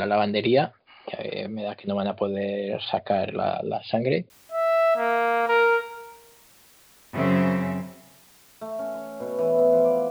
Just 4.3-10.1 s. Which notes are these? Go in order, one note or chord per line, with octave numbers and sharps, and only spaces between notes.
E5
A#3
A#4
F#2 C#3 C4 C#4 E5
A3
C#4
C#5
B2
E3
B3
F3
D5